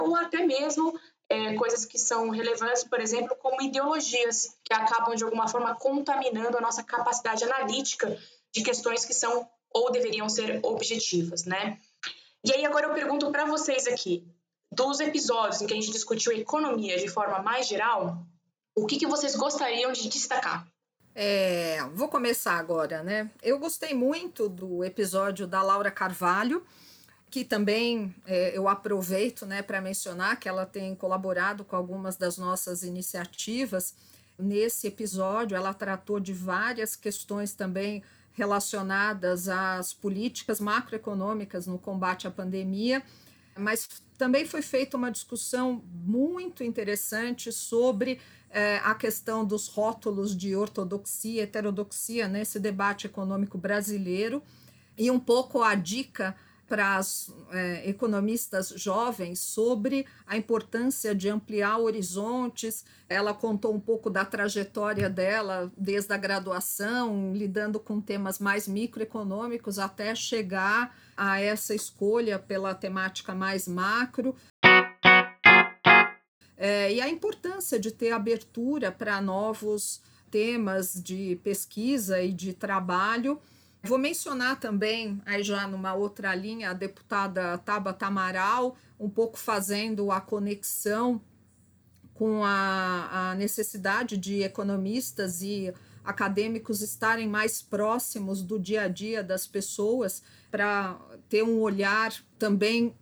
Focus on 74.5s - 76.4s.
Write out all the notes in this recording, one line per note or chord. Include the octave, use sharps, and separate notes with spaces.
F#3 B3 F#4
F#3 B3 F#4
F#3 A#3 F4 G#4
F#3 A#3 F4 G#4